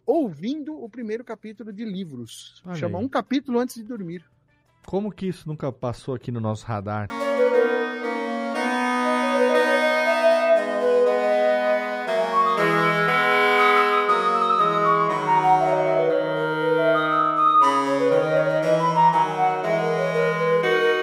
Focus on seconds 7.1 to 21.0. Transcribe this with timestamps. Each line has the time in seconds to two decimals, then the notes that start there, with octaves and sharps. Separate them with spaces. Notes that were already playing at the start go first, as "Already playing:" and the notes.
Already playing: A#3 C#4
7.20 C#5
7.37 B4
7.53 B3 D#4 A#4
8.03 A#3 C#4
8.54 B3 D#4
9.05 D#5
9.21 C#5
9.38 B4
9.49 D#5
9.55 B3 D#4 C#5
9.80 D#5
10.05 E5
10.30 E5
10.55 G#3 B3 D#5
10.81 B4
11.05 G#3 B3 D#5
12.07 F#3 A#3 E5
12.19 G#5
12.32 C#6
12.45 D#6
12.57 E3 G#3 E6
13.08 G#3 B3
13.58 D#6
13.75 E6
13.91 D#6
14.08 F#3 A#3 D#6
14.34 E6
14.41 D#6
14.50 E6
14.59 E3 G#3 D#6
14.84 C#6
15.09 D#3 F#3 B5
15.26 A#5
15.43 F#5
15.60 E5
15.66 C#5
15.72 D#5
15.85 E5
15.97 B4
16.10 D#3 C#5
16.35 A#4
16.60 B4
16.77 E5
16.94 D#6
17.11 E6
17.36 D#6
17.61 C#3 B5
17.86 C#5
17.99 B4
18.11 D#3 C#5
18.25 D#5
18.37 C#5
18.49 D#5
18.62 E3 D#5
18.79 B5
18.95 A#5
19.12 D#3 F#3 G#5
19.37 F#5
19.62 E3 G#3 E5
19.79 A#4
19.96 C#5
20.13 A#4
20.38 B4
20.63 D#4 F#4 A#4
20.80 A#4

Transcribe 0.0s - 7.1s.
ouvindo o primeiro capítulo de livros. Olha Chama aí. um capítulo antes de dormir. Como que isso nunca passou aqui no nosso radar?